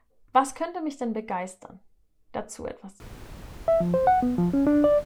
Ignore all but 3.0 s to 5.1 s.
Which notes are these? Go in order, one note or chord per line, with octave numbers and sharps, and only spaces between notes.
E5
F3
C5
F#5
B3
F3
C#4
D4
D5